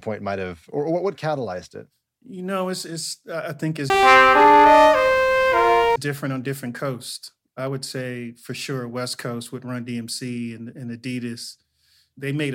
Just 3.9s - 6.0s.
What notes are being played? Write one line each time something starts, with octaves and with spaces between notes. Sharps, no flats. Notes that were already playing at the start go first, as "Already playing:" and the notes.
Already playing: G4
C4
D4 G#4
D#5
C5
F4 A#4